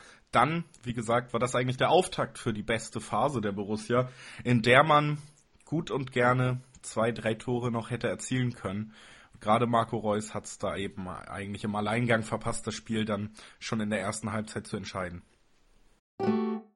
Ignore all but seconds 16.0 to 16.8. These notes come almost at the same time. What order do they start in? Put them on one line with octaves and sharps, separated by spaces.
G4 F#4 A3